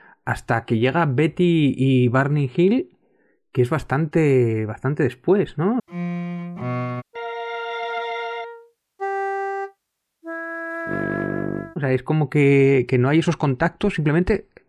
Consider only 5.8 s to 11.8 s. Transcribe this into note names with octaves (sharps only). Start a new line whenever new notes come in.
F3
B2
A#4 F5
G4
E4
G1